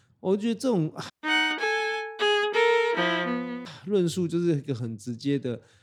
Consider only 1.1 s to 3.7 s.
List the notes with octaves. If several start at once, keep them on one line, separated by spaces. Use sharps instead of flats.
D#4 F#5
A4 G#5
G#4
A4 A#4
F3 E4
B3